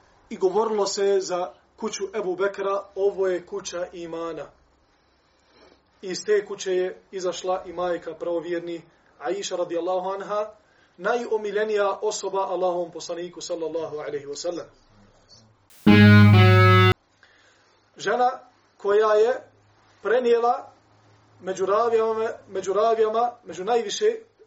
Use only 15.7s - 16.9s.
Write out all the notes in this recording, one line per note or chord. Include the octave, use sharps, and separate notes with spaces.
G#2 G#3
F#3